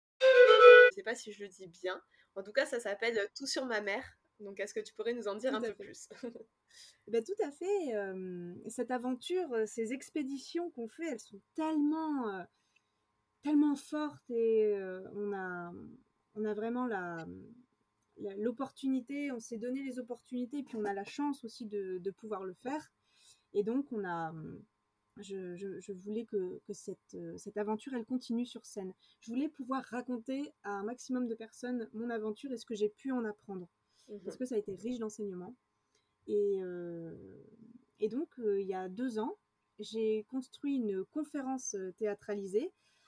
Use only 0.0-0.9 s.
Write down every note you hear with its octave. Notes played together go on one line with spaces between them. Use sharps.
C5
B4
A4
B4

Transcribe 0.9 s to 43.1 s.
sais pas si je le dis bien. En tout cas, ça s'appelle Tout sur ma mère. Donc, est-ce que tu pourrais nous en dire un peu plus? Ben, Tout à fait. Euh, cette aventure, ces expéditions qu'on fait, elles sont tellement tellement forte et euh, on, a, on a vraiment la, l'opportunité, on s'est donné les opportunités, et puis on a la chance aussi de, de pouvoir le faire. Et donc, on a, je, je, voulais que, que cette, cette, aventure, elle continue sur scène. Je voulais pouvoir raconter à un maximum de personnes mon aventure et ce que j'ai pu en apprendre. Mhm. Parce que ça a été riche d'enseignements. Et, euh, et donc, euh, il y a deux ans, j'ai construit une conférence théâtralisée